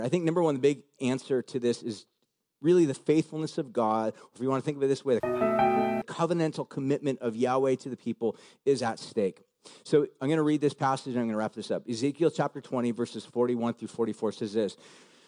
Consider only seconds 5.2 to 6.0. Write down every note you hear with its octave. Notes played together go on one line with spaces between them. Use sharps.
B2 D#5
A3 E5
B2 G5
A3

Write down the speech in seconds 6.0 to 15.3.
covenantal commitment of Yahweh to the people is at stake. So I'm going to read this passage and I'm going to wrap this up. Ezekiel chapter 20, verses 41 through 44 says this